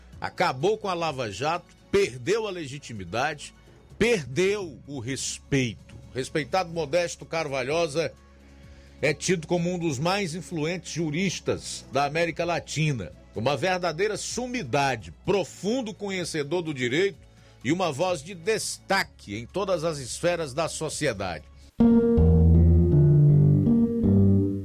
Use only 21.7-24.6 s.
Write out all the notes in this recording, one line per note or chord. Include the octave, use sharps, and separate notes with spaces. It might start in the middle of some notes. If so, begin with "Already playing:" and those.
A#3
E2
F3
D3
G2
A#3
G2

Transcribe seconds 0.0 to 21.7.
Acabou com a Lava Jato, perdeu a legitimidade, perdeu o respeito. Respeitado Modesto Carvalhosa é tido como um dos mais influentes juristas da América Latina uma verdadeira sumidade, profundo conhecedor do direito e uma voz de destaque em todas as esferas da sociedade.